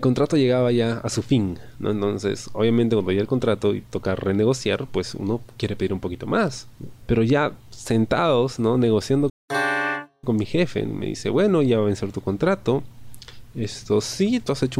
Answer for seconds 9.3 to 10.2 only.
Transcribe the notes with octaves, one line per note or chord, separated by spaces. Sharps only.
C#3 D4 F#4 G4 C5